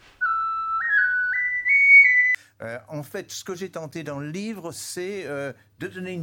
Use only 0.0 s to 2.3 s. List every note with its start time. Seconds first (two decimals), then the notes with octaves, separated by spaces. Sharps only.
0.21 F#6
0.26 E6
0.81 A#6
0.89 G#6
0.98 F#6
1.33 B6
1.64 B6
1.69 C#7
2.04 B6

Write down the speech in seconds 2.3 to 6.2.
euh, en fait ce que j'ai tenté dans le livre, c'est euh, de donner une